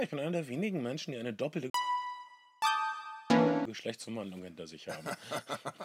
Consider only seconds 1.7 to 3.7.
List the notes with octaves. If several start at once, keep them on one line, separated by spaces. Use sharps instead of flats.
B5
A5 D6 D#6 G6
E3 A#3 C#4 D4